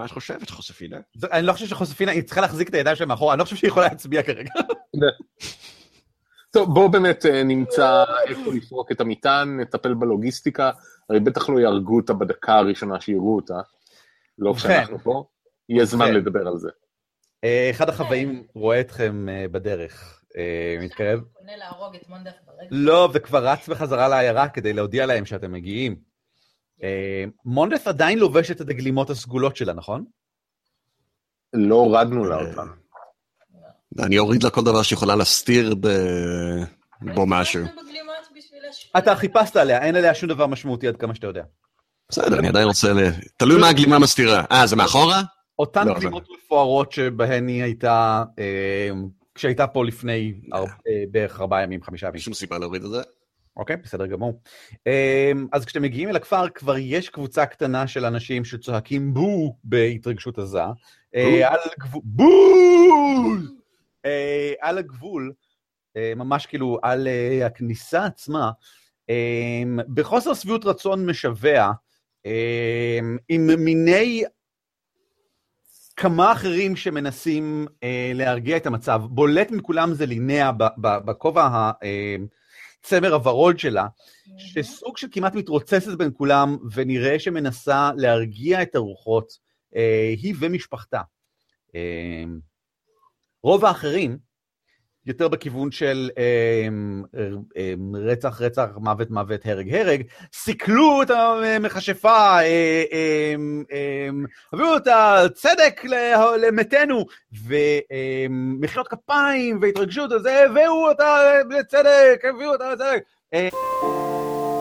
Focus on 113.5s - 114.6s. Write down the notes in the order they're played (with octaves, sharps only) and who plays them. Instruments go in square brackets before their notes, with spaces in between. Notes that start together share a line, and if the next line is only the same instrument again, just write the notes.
[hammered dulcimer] C5
D5
D#5
D3 F3 A3 F5
F5
D#5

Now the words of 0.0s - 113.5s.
מה את חושבת, חוספינה? אני לא חושב שחושפינה, היא צריכה להחזיק את הידיים שלה מאחורה, אני לא חושב שהיא יכולה להצביע כרגע. טוב, בואו באמת אה, נמצא איפה לפרוק את המטען, נטפל בלוגיסטיקה, הרי בטח לא יהרגו אותה בדקה הראשונה שיראו אותה, לא. כשאנחנו פה, יהיה זמן. לדבר על זה. אה, אחד החוואים רואה אתכם אה, בדרך, מתקרב. פונה להרוג את מונדף ברגע. לא, וכבר רץ בחזרה לעיירה כדי להודיע להם שאתם מגיעים. אה, מונדף עדיין לובש את הדגלימות הסגולות שלה, נכון? לא הורדנו לה אותן. אני אוריד לה כל דבר שיכולה להסתיר בו משהו. אתה חיפשת עליה, אין עליה שום דבר משמעותי עד כמה שאתה יודע. בסדר, אני עדיין רוצה ל... תלוי מה הגלימה מסתירה. אה, זה מאחורה? אותן לא, גלימות מפוארות שבהן היא הייתה, אה, כשהייתה פה לפני אה, בערך ארבעה ימים, חמישה ימים. שום סיבה להוריד את זה. אוקיי, בסדר גמור. אמ, אז כשאתם מגיעים אל הכפר, כבר יש קבוצה קטנה של אנשים שצועקים בו בהתרגשות עזה. אה, על הגבול, בו! על הגבול, אה, ממש כאילו על הכניסה עצמה, אמ, בחוסר שביעות רצון משווע, אמ, עם מיני כמה אחרים שמנסים אה, להרגיע את המצב. בולט מכולם זה לינאה בכובע ה... אה, הוורוד שלה, שסוג של כמעט מתרוצצת בין כולם, ונראה שמנסה להרגיע את הרוחות, אה, היא ומשפחתה. אה, רוב האחרים, יותר בכיוון של אה, אה, רצח, רצח, מוות, מוות, הרג, הרג, סיכלו את המכשפה, אה, אה, אה, הביאו את הצדק ל- למתנו, ומחיאות כפיים והתרגשות, אז הביאו אותה לצדק, הביאו אותה לצדק.